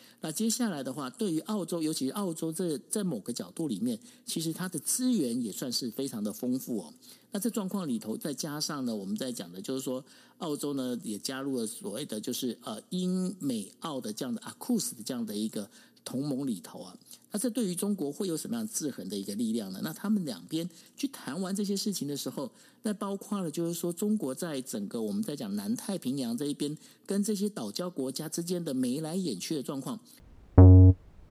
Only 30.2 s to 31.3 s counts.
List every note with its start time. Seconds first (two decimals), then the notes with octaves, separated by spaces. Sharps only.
30.58 F#2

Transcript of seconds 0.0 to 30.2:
那接下来的话，对于澳洲，尤其是澳洲这在某个角度里面，其实它的资源也算是非常的丰富哦。那这状况里头，再加上呢，我们在讲的就是说，澳洲呢也加入了所谓的就是呃英美澳的这样的 AUKUS 的这样的一个。同盟里头啊，那这对于中国会有什么样制衡的一个力量呢？那他们两边去谈完这些事情的时候，那包括了就是说，中国在整个我们在讲南太平洋这一边，跟这些岛礁国家之间的眉来眼去的状况，